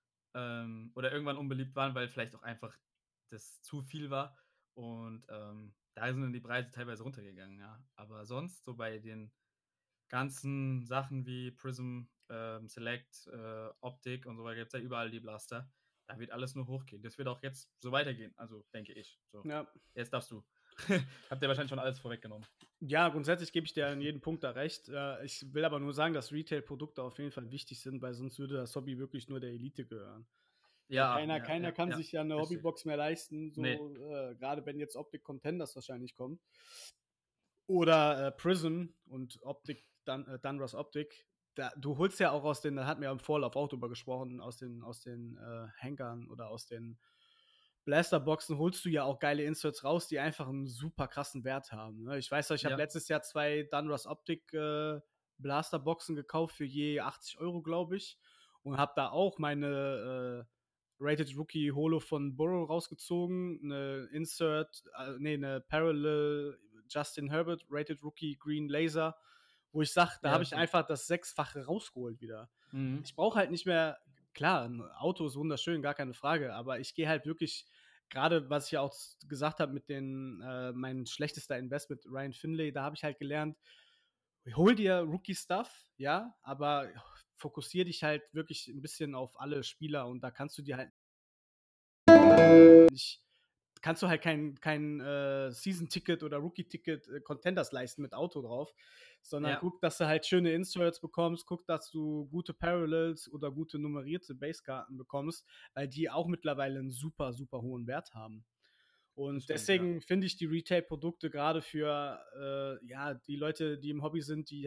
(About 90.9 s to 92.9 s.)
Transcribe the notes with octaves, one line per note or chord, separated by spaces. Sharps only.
E4
D4
G3
D#3
E3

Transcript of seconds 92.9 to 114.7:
nicht kannst du halt kein, kein äh, Season-Ticket oder Rookie-Ticket äh, Contenders leisten mit Auto drauf, sondern ja. guck, dass du halt schöne Inserts bekommst, guck, dass du gute Parallels oder gute nummerierte Basekarten bekommst, weil die auch mittlerweile einen super, super hohen Wert haben. Und stimmt, deswegen ja. finde ich die Retail-Produkte gerade für äh, ja die Leute, die im Hobby sind, die